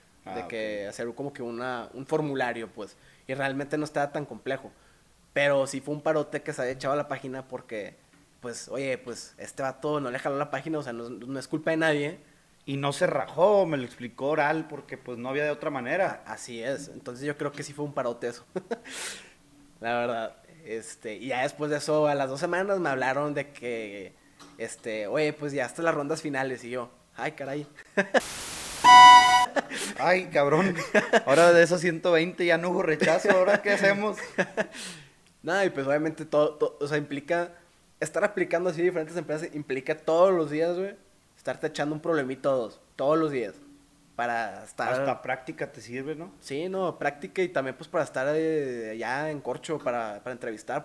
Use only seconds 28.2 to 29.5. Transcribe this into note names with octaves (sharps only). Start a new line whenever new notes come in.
F#5 B5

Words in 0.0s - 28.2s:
de ah, que hacer como que una, un formulario, pues. Y realmente no estaba tan complejo. Pero sí fue un parote que se había echado a la página porque, pues, oye, pues este vato no le jaló la página, o sea, no, es culpa de nadie. Y no se rajó, me lo explicó oral, porque pues no había de otra manera. Así es, entonces yo creo que sí fue un parote eso. la verdad. Este, y ya después de eso, a las dos semanas me hablaron de que, este, oye, pues ya hasta las rondas finales. Y yo, ay, caray.